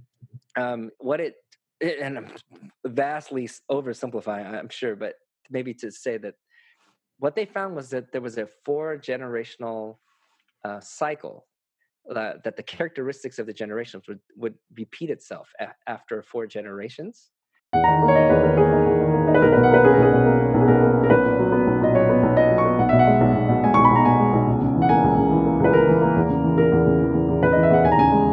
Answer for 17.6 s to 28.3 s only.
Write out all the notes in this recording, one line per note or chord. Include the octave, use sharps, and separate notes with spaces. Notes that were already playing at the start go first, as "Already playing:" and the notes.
E2 F#5
D#3 A#5
A#3
C#5
D#4 D#5
E2 B4
D#3 A#4
A#3 G#4
D#4
E2
D#3
A#3
D#4
B4
B1 A#4
B2 B4
F#5
A#3 B4
C#4 G#4
A#4
B1 G#4
B2
A#3
C#4
B1
G#4
B2 A#4
A#3
C#4
A#4
B1 B4
A#2
F#3
B3
B1
A#2 D#5
F#3 C#5
B3
B1
A#2 D#5
F#3
C#6
B3
B1 F#5
B2 E5
F#5
G#3
B1
B1
B2
G#3 G#5
B1 C#6
B5
B1 A#5
B2 G#5
G#3
B1
C#2
C#3
E3
F#5
A#3 G#5
C#2
C#3
E3
A#3
C#2 B4
C#3 A#4
E3
A#3
E2
C#3
E3
E2 A#4
E2
C#3
E3
E2
E2
C#3 B4
E3 D#5
E5
E2 F#5
D#2 G#5
A#5
C#3 G#5
G#3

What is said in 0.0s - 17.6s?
um, what it, it and i'm vastly oversimplifying i'm sure but maybe to say that what they found was that there was a four generational uh, cycle uh, that the characteristics of the generations would, would repeat itself a- after four generations